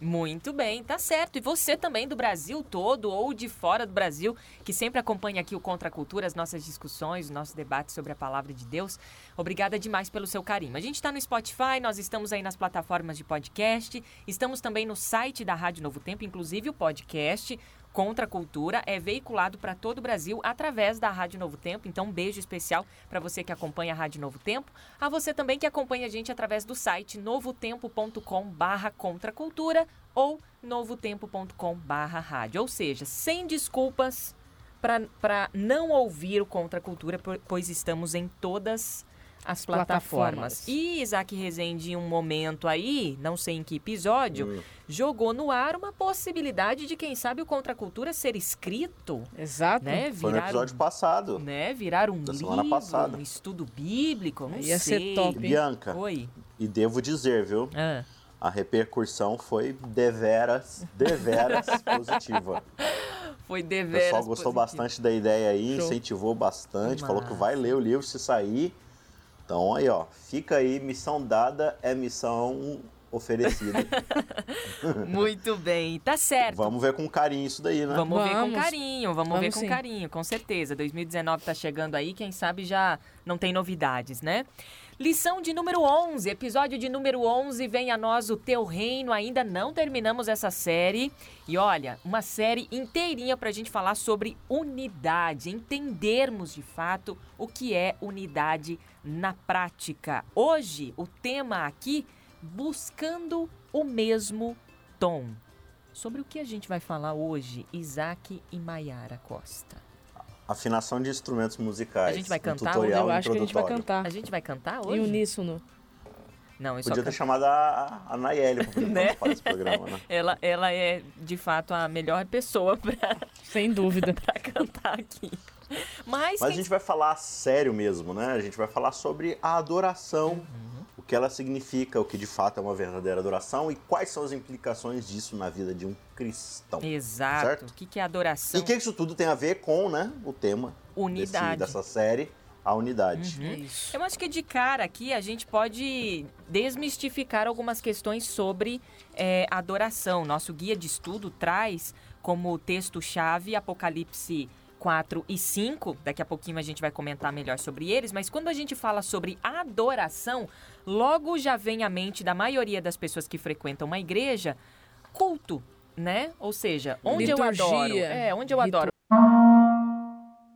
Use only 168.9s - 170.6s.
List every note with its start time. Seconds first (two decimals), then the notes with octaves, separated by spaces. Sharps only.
169.11 A3
169.16 A#3